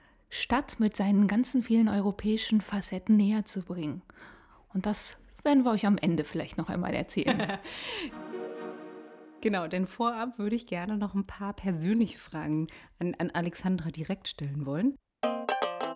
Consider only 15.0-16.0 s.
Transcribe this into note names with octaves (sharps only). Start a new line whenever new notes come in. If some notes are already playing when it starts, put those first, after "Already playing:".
A#3 C4 D#5
C5 D5 G5
F3 D5
E3 C4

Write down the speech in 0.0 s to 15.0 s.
Stadt mit seinen ganzen vielen europäischen Facetten näher zu bringen. Und das werden wir euch am Ende vielleicht noch einmal erzählen. Genau, denn vorab würde ich gerne noch ein paar persönliche Fragen an, an, Alexandra direkt stellen wollen.